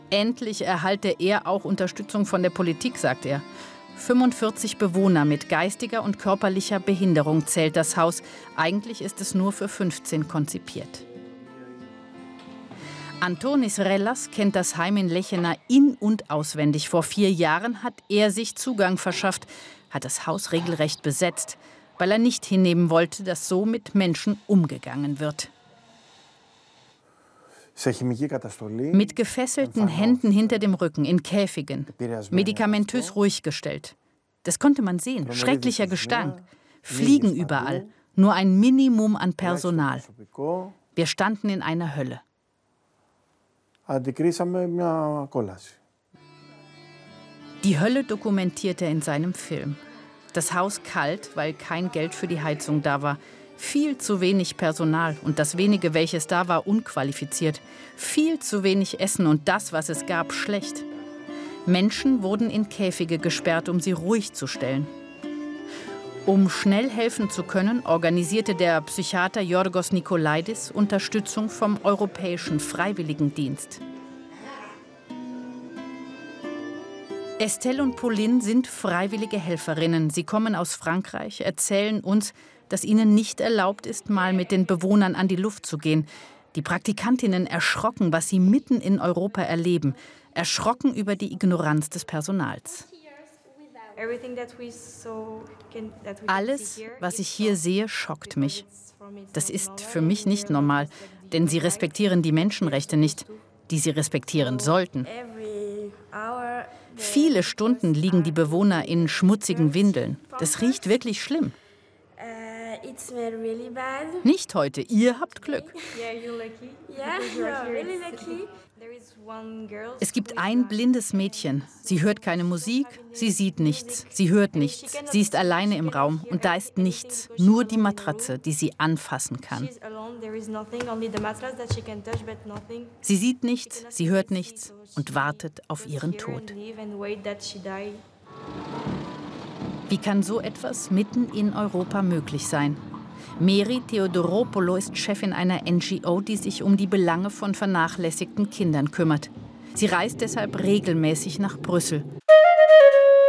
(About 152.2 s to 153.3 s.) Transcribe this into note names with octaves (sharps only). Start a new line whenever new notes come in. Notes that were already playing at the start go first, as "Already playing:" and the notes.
D#5
F5
D#5
D#5
C#5
C#5